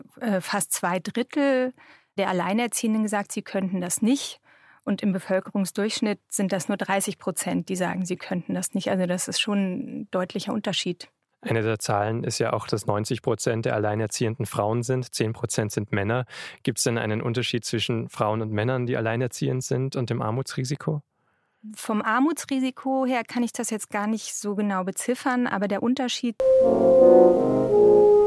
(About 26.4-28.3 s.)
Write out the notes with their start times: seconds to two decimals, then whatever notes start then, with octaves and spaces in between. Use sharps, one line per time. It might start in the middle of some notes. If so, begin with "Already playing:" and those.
Already playing: C5
26.60 A2 F#3 A#3 C#4
26.97 F#3 B3 D4 F4
27.34 C3 D#3 G#3 C4 A#4
27.71 A#2 F3 G#3 G#4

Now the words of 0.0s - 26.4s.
äh, fast zwei Drittel der Alleinerziehenden gesagt, sie könnten das nicht. Und im Bevölkerungsdurchschnitt sind das nur 30 Prozent, die sagen, sie könnten das nicht. Also das ist schon ein deutlicher Unterschied. Eine der Zahlen ist ja auch, dass 90 Prozent der alleinerziehenden Frauen sind, 10 Prozent sind Männer. Gibt es denn einen Unterschied zwischen Frauen und Männern, die alleinerziehend sind und dem Armutsrisiko? Vom Armutsrisiko her kann ich das jetzt gar nicht so genau beziffern, aber der Unterschied